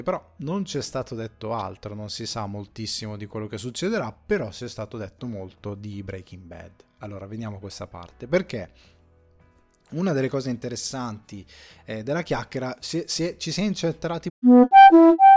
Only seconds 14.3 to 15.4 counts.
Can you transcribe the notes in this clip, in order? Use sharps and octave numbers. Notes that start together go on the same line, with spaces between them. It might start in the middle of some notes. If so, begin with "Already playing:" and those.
B3
G5
E4
G5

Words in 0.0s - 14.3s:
Però non ci è stato detto altro, non si sa moltissimo di quello che succederà, però si è stato detto molto di Breaking Bad. Allora, veniamo a questa parte. Perché? una delle cose interessanti eh, della chiacchiera, si, si, ci si è incentrati